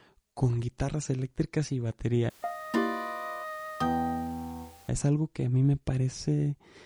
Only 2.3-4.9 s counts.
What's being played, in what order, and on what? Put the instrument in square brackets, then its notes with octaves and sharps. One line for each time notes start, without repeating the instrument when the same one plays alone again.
[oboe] D#5 [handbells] F5
[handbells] A#3 E4 G4 [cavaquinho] F4 B4 D5
[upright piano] E2 [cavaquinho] G5 [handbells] D#6 G6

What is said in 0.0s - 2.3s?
con guitarras eléctricas y batería.